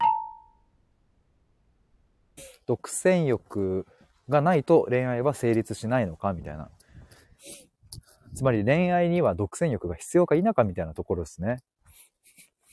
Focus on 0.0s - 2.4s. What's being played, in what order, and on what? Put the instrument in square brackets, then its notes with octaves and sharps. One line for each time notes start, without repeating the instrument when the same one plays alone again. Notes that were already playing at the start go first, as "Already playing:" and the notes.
[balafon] A5 A#5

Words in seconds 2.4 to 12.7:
独占欲がないと恋愛は成立しないのかみたいな。つまり恋愛には独占欲が必要か否かみたいなところですね。